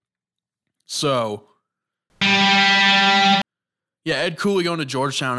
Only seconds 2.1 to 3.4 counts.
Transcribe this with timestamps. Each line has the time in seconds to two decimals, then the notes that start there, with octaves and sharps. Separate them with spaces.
2.22 G3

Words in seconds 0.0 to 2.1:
So